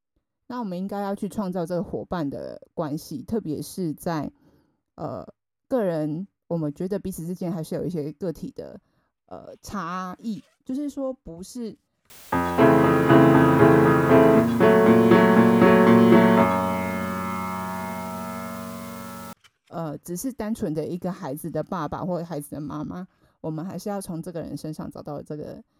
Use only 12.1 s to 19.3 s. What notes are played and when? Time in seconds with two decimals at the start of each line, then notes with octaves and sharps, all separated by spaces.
12.32 F2
12.58 C#3 E3 A3 C4
12.84 F2
13.09 C#3 E3 A3 C4
13.35 F2
13.59 C#3 E3 A3 C4
13.85 F2
14.09 C#3 E3 A3 C4
14.35 A#2
14.60 F#3 A3
14.86 A#2
15.11 F#3 A3
15.36 A#2
15.61 F#3 A3
15.86 A#2
16.12 F#3 A3
16.37 F#2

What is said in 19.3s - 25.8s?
呃只是单纯的一个孩子的爸爸或者孩子的妈妈，我们还是要从这个人身上找到这个